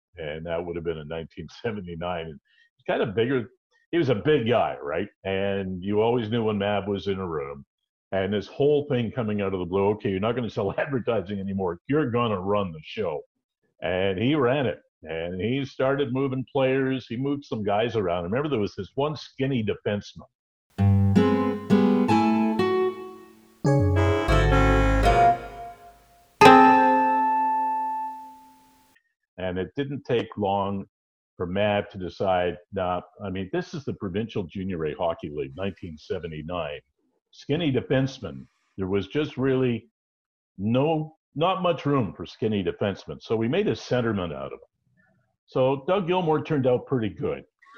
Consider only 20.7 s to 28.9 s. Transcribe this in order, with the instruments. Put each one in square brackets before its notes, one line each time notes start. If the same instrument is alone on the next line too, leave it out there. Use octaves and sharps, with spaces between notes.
[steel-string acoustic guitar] G2
G#3 B3 C4 B4
G3 G#3 B3
A3 E4 A4 G#5 A5
F#4
[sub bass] C#3 [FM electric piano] D4 G#4 C#5
[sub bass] F#2
[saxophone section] G#2 E4
[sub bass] G#1 [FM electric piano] G#2 D3 [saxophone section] F3 E4 [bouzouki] F#4 A4
[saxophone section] A2 C4 C#4
[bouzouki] B2 A#3 [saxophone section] F3 F#3 G#3
[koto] C4 G#4 [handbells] A5